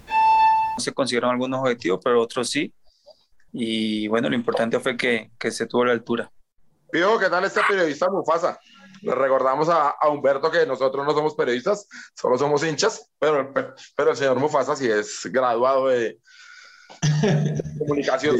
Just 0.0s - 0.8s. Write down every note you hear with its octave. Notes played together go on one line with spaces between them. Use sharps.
A5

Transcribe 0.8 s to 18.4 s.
se consiguieron algunos objetivos, pero otros sí. Y bueno, lo importante fue que, que se tuvo la altura. Pío, ¿qué tal este periodista Mufasa? Le recordamos a, a, Humberto que nosotros no somos periodistas, solo somos hinchas, pero, pero el señor Mufasa sí es graduado de comunicación